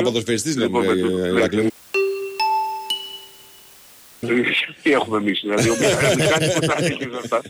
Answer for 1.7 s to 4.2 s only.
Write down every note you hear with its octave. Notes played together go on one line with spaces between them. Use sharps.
G4
A5
F#7